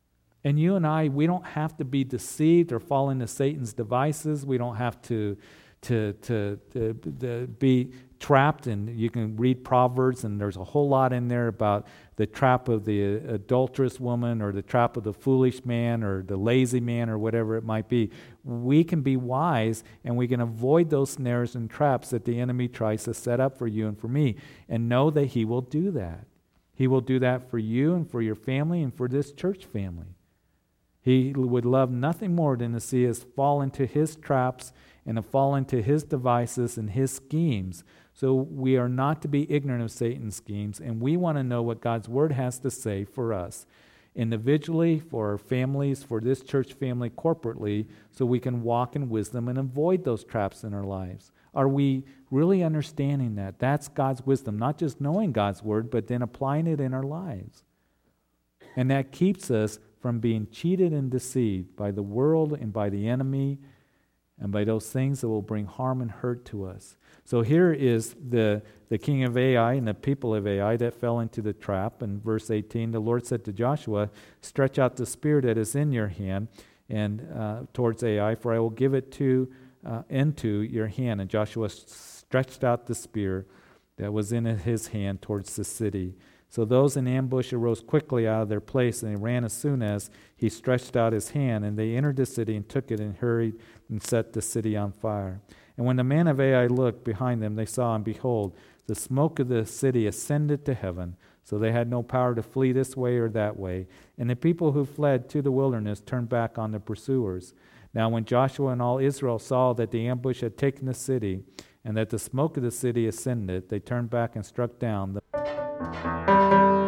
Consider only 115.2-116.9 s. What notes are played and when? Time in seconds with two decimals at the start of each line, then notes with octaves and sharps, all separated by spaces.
115.34 D4
115.57 D4
115.80 E2
116.04 E2
116.28 G3
116.51 G3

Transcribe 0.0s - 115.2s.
And you and I, we don't have to be deceived or fall into Satan's devices. We don't have to to, to, to, to, be trapped. And you can read Proverbs, and there's a whole lot in there about the trap of the adulterous woman, or the trap of the foolish man, or the lazy man, or whatever it might be. We can be wise, and we can avoid those snares and traps that the enemy tries to set up for you and for me, and know that he will do that. He will do that for you and for your family and for this church family. He would love nothing more than to see us fall into his traps and to fall into his devices and his schemes. So we are not to be ignorant of Satan's schemes, and we want to know what God's word has to say for us individually, for our families, for this church family corporately, so we can walk in wisdom and avoid those traps in our lives. Are we really understanding that? That's God's wisdom, not just knowing God's word, but then applying it in our lives. And that keeps us from being cheated and deceived by the world and by the enemy and by those things that will bring harm and hurt to us. So here is the, the king of Ai and the people of Ai that fell into the trap. In verse 18, the Lord said to Joshua, Stretch out the spear that is in your hand and uh, towards Ai, for I will give it to uh, into your hand. And Joshua stretched out the spear that was in his hand towards the city. So those in ambush arose quickly out of their place, and they ran as soon as he stretched out his hand. And they entered the city and took it and hurried and set the city on fire. And when the men of Ai looked behind them, they saw, and behold, the smoke of the city ascended to heaven. So they had no power to flee this way or that way. And the people who fled to the wilderness turned back on the pursuers. Now, when Joshua and all Israel saw that the ambush had taken the city, and that the smoke of the city ascended, they turned back and struck down the